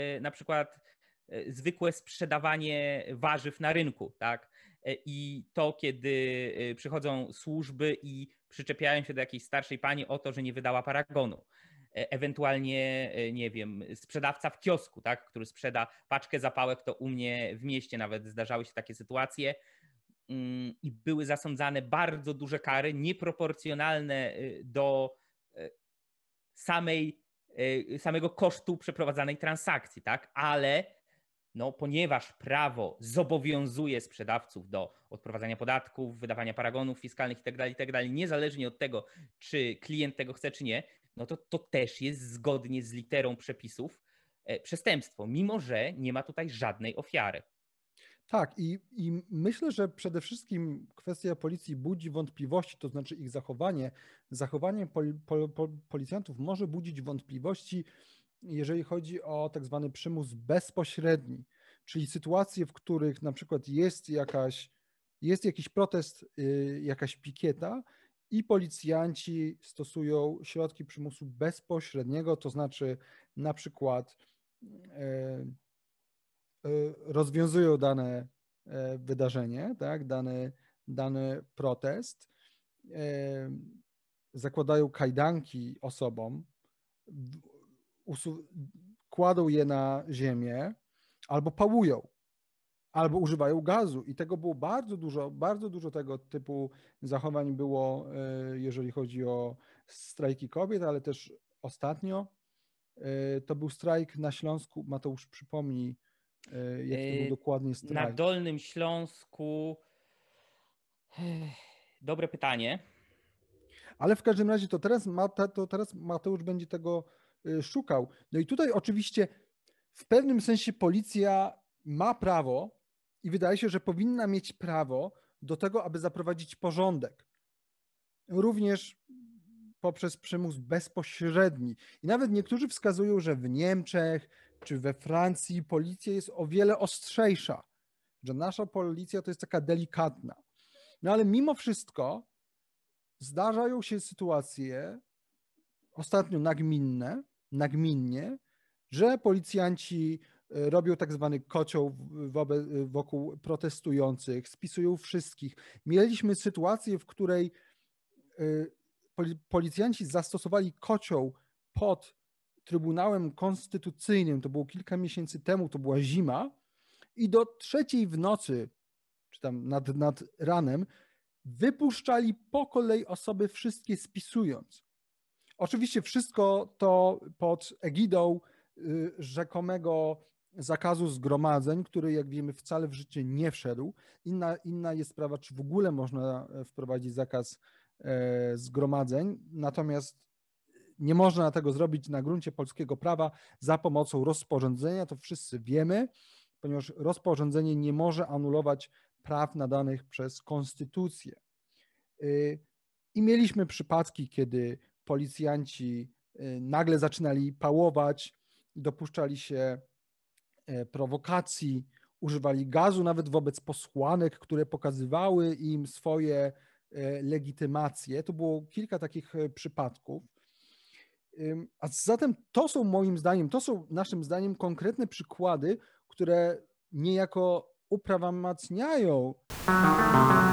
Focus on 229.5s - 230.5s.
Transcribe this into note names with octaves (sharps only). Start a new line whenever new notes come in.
F#3
D#3
A3
C3
F#3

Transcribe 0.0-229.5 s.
na przykład E, zwykłe sprzedawanie warzyw na rynku, tak? E, I to, kiedy e, przychodzą służby i przyczepiają się do jakiejś starszej pani o to, że nie wydała paragonu. Ewentualnie, nie wiem, sprzedawca w kiosku, tak, który sprzeda paczkę zapałek, to u mnie w mieście nawet zdarzały się takie sytuacje mm, i były zasądzane bardzo duże kary, nieproporcjonalne do samej, samego kosztu przeprowadzanej transakcji, tak? Ale no, ponieważ prawo zobowiązuje sprzedawców do odprowadzania podatków, wydawania paragonów fiskalnych itd., tak itd., tak niezależnie od tego, czy klient tego chce, czy nie, no to to też jest zgodnie z literą przepisów e, przestępstwo, mimo że nie ma tutaj żadnej ofiary. Tak, i, i myślę, że przede wszystkim kwestia policji budzi wątpliwości, to znaczy ich zachowanie. Zachowanie pol, pol, pol, policjantów może budzić wątpliwości, jeżeli chodzi o tak zwany przymus bezpośredni, czyli sytuacje, w których na przykład jest jakaś, jest jakiś protest, y, jakaś pikieta i policjanci stosują środki przymusu bezpośredniego, to znaczy na przykład e, E, rozwiązują dane e, wydarzenie, tak, dany, dany protest, e, zakładają kajdanki osobom, kładą je na ziemię albo pałują, albo używają gazu. I tego było bardzo dużo, bardzo dużo tego typu zachowań było, jeżeli chodzi o strajki kobiet, ale też ostatnio to był strajk na Śląsku, Mateusz przypomnij, E, jak to był e, dokładnie strajk? Na Dolnym Śląsku. Dobre pytanie. Ale w każdym razie to teraz, to teraz Mateusz będzie tego e, szukał. No i tutaj oczywiście w pewnym sensie policja ma prawo i wydaje się, że powinna mieć prawo do tego, aby zaprowadzić porządek. Również poprzez przymus bezpośredni. I nawet niektórzy wskazują, że w Niemczech czy we Francji policja jest o wiele ostrzejsza, że nasza policja to jest taka delikatna. No ale mimo wszystko zdarzają się sytuacje, ostatnio nagminne, nagminnie, że policjanci e, robią tak zwany kocioł wokół protestujących, spisują wszystkich. Mieliśmy sytuację, w której e, policjanci zastosowali kocioł pod Trybunałem Konstytucyjnym, to było kilka miesięcy temu, to była zima, i do trzeciej w nocy, czy tam nad, nad ranem, wypuszczali po kolei osoby, wszystkie spisując. Oczywiście wszystko to pod egidą y, rzekomego zakazu zgromadzeń, który, jak wiemy, wcale w życie nie wszedł. Inna, inna jest sprawa, czy w ogóle można wprowadzić zakaz e, zgromadzeń. Natomiast nie można tego zrobić na gruncie polskiego prawa za pomocą rozporządzenia, to wszyscy wiemy, ponieważ rozporządzenie nie może anulować praw nadanych przez konstytucję. Y, I mieliśmy przypadki, kiedy policjanci y, nagle zaczynali pałować, dopuszczali się y, prowokacji, używali gazu nawet wobec posłanek, które pokazywały im swoje legitymacje. To było kilka takich przypadków. A zatem to są moim zdaniem, to są naszym zdaniem konkretne przykłady, które niejako uprawomacniają